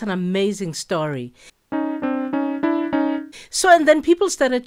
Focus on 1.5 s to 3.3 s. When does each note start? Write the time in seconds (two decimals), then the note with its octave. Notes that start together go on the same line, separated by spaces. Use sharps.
1.72 C#4 D#4
2.02 C4 D4
2.33 C#4 D#4
2.63 D4 E4
2.93 C#4 D#4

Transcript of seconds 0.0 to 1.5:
an amazing story.